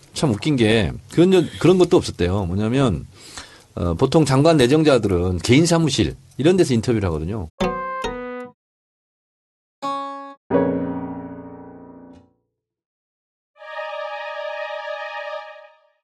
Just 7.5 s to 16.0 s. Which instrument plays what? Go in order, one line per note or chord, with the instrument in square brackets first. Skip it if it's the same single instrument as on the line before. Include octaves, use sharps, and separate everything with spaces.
[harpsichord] F#3 B3 [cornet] C5
[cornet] B3 [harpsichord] A#4
[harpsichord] C#4
[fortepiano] A#1 F2 C#3 A#4 B4 C#5
[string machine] D5 D#5 G#5 A#5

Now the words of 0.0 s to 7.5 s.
참 웃긴 게 그런 적- 그런 것도 없었대요. 뭐냐면 어, 보통 장관 내정자들은 개인 사무실 이런 데서 인터뷰를 하거든요.